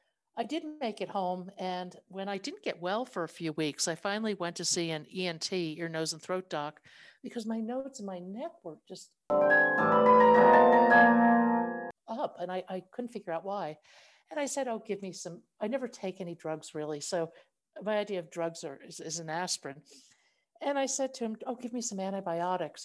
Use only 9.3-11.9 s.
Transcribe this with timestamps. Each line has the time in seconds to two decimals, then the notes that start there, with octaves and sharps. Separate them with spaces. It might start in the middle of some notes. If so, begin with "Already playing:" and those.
Already playing: D3 G3 C4
9.41 G5
9.50 G#5
9.78 A2 E3 G3 A5
9.92 B5
10.06 B5
10.20 A#5
10.34 A#2 F3 G#3 B3 A#5
10.53 A5
10.72 A#5
10.90 A#2 F3 A#3 G#5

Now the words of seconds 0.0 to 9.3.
I didn't make it home. And when I didn't get well for a few weeks, I finally went to see an ENT, ear, nose, and throat doc, because my nodes and my neck were just